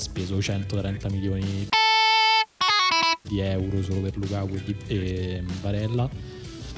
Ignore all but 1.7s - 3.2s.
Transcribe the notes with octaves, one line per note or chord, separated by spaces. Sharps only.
A4
F#4
G#4
F#4
E4
E4